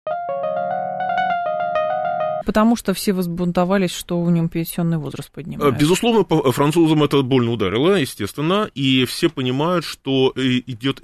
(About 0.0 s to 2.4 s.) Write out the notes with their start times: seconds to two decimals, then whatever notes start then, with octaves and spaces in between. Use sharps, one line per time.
0.07 D#5
0.11 F5
0.29 C#5
0.43 D#5
0.56 F5
0.71 F#5
1.00 F#5
1.09 F5
1.18 F#5
1.30 F5
1.46 D#5
1.60 F5
1.75 D#5
1.90 F#5
2.05 F5
2.20 D#5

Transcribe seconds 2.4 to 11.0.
потому, что все возбунтовались, что у него пенсионный возраст поднимается? Безусловно, по французам это больно ударило, естественно, и все понимают, что идет